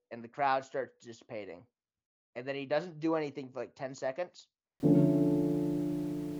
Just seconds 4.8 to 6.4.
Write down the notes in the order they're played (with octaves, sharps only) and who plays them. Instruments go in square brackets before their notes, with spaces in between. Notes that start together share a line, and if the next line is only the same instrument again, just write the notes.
[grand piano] D3 F3 A3 C#4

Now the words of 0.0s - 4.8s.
And the crowd starts dissipating. And then he doesn't do anything for like 10 seconds.